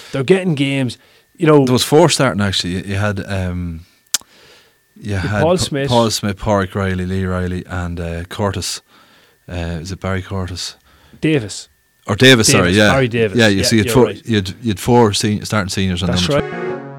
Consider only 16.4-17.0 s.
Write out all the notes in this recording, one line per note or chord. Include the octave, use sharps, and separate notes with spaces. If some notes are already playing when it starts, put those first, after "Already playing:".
Already playing: D3 F#4 G#4
F3 A#3
C#3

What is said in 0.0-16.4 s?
They're getting games. You know, there was four starting actually. You, had um, you had Paul Smith. Paul Smith, Porrick Riley, Lee Riley, and uh, Curtis. Uh, is it Barry Curtis Davis. or Davis? sorry, yeah, Barry Davis. Yeah, you Yeah, see, you'd four, right. you'd you'd four starting seniors on That's number right.